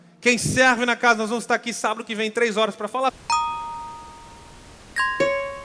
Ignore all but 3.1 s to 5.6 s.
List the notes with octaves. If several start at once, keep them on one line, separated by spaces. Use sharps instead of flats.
A#5 D#6
C6 G#6 A#6
C#5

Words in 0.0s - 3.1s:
Quem serve na casa, nós vamos estar aqui sábado que vem, três horas, para falar